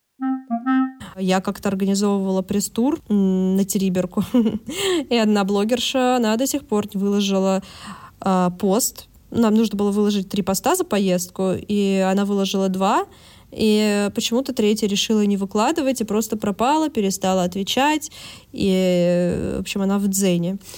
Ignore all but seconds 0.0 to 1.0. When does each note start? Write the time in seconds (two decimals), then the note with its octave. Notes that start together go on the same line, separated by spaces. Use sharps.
0.21 C4
0.50 A#3
0.65 C4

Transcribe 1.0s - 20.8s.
Я как-то организовывала пресс-тур на Териберку, и одна блогерша, она до сих пор выложила э, пост. Нам нужно было выложить три поста за поездку, и она выложила два, и почему-то третья решила не выкладывать и просто пропала, перестала отвечать. И, в общем, она в дзене.